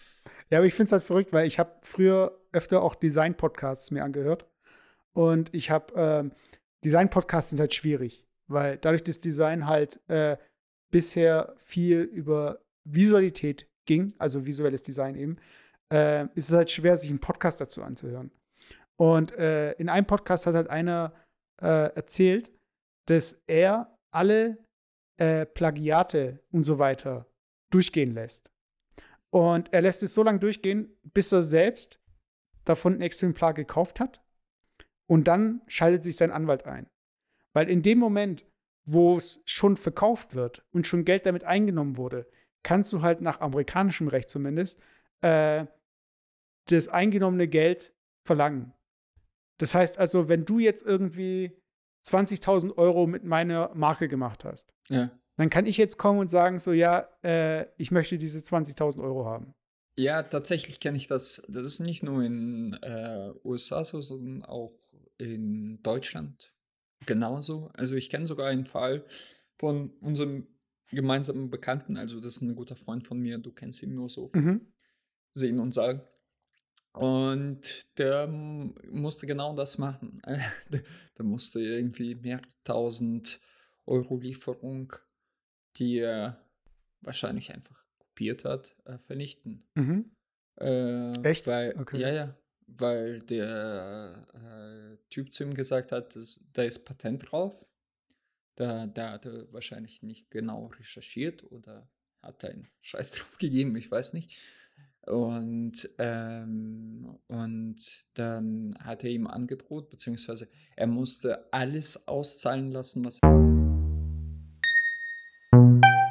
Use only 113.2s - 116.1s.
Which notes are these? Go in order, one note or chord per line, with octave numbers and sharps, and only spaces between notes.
D#2
A#6
B2
G5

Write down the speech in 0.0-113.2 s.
Ja, aber ich finde es halt verrückt, weil ich habe früher öfter auch Design-Podcasts mir angehört. Und ich habe, ähm, Design-Podcasts sind halt schwierig, weil dadurch das Design halt äh, bisher viel über Visualität ging, also visuelles Design eben, äh, ist es halt schwer, sich einen Podcast dazu anzuhören. Und äh, in einem Podcast hat halt einer äh, erzählt, dass er alle äh, Plagiate und so weiter durchgehen lässt. Und er lässt es so lange durchgehen, bis er selbst davon ein Exemplar gekauft hat. Und dann schaltet sich sein Anwalt ein. Weil in dem Moment, wo es schon verkauft wird und schon Geld damit eingenommen wurde, kannst du halt nach amerikanischem Recht zumindest äh, das eingenommene Geld verlangen. Das heißt also, wenn du jetzt irgendwie 20.000 Euro mit meiner Marke gemacht hast, Ja. dann kann ich jetzt kommen und sagen, so, ja, äh, ich möchte diese 20.000 Euro haben. Ja, tatsächlich kenne ich das. Das ist nicht nur in äh, USA so, sondern auch in Deutschland genauso. Also ich kenne sogar einen Fall von unserem gemeinsamen Bekannten, also das ist ein guter Freund von mir, du kennst ihn nur so Mhm. sehen und sagen. Und der musste genau das machen. der, der musste irgendwie mehrere tausend Euro Lieferung, die er wahrscheinlich einfach kopiert hat, äh, vernichten. Mhm. Äh, Echt? Weil, Okay. Ja, ja. Weil der äh, Typ zu ihm gesagt hat, dass, da ist Patent drauf. Da, da hat er wahrscheinlich nicht genau recherchiert oder hat einen Scheiß drauf gegeben, ich weiß nicht. Und, ähm, und dann hat er ihm angedroht, beziehungsweise er musste alles auszahlen lassen, was